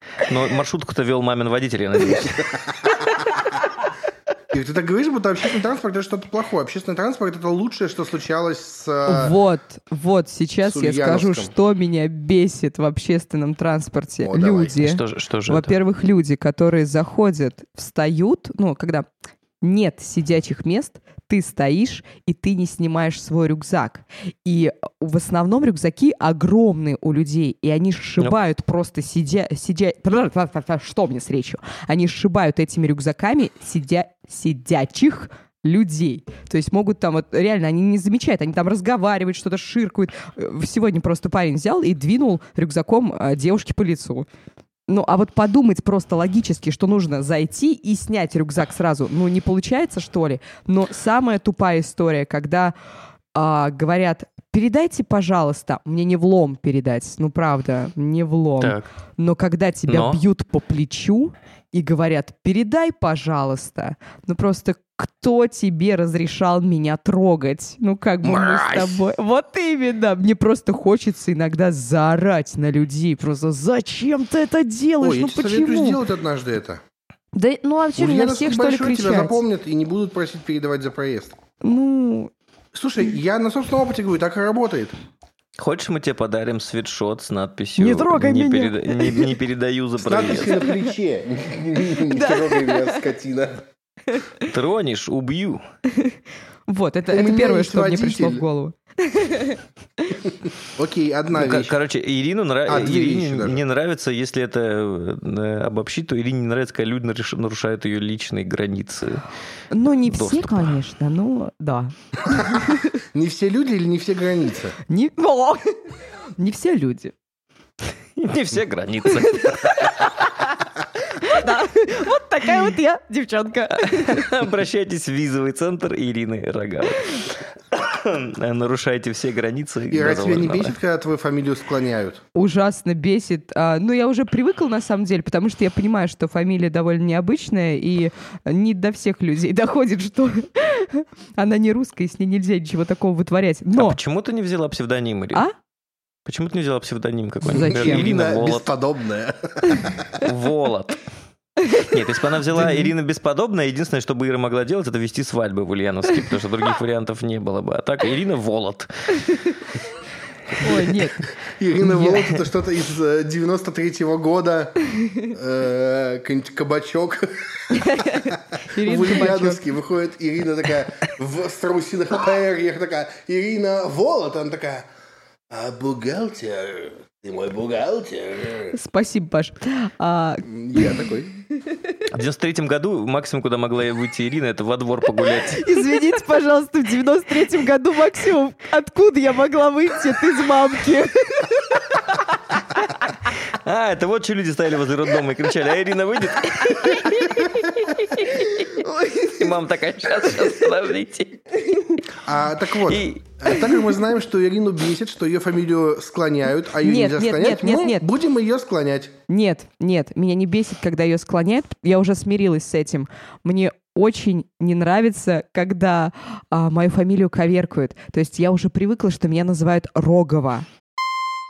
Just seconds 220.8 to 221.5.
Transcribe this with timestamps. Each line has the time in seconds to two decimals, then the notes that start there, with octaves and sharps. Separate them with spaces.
220.98 C6